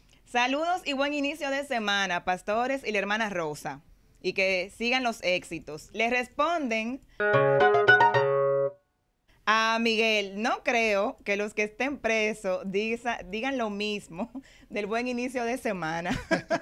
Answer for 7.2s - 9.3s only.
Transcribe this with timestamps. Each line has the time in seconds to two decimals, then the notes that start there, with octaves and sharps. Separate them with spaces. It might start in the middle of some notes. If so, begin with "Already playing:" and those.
Already playing: G#3
7.33 C#3
7.60 G#3 F#5
7.74 F5
7.87 G#3 F#5
8.00 A#5
8.14 C#3 A#5